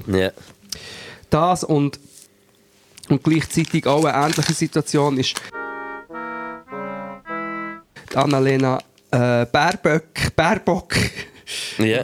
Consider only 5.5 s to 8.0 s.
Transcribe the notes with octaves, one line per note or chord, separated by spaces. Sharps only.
A#2 G#3 C#4 G4 A#4
E3 A#3 E4 A#4
C#3 G3 C4
E3 G#3 E4